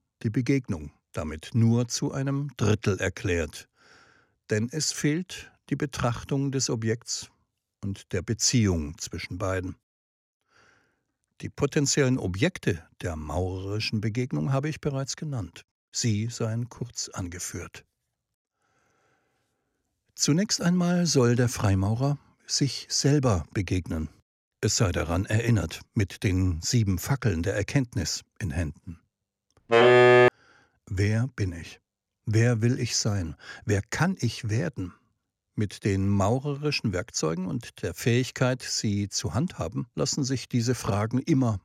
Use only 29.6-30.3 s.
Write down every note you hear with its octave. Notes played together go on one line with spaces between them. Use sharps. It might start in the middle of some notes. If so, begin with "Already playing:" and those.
A#2
B2